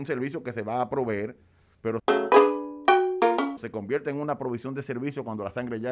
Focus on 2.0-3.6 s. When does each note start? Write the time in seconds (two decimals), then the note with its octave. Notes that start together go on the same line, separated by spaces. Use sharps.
2.08 C#3 F#3 A3
2.32 D4 G#4 B4
2.88 F#4 G5
3.22 A#3 F4 A#4
3.38 C#4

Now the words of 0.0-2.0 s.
servicio que se va a proveer, pero